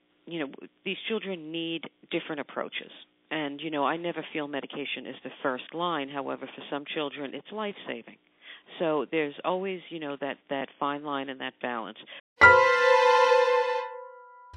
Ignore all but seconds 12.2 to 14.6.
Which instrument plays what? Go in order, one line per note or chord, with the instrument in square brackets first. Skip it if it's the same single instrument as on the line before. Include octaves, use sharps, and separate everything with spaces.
[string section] B4 C5 A5 [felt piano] B5 F6 B6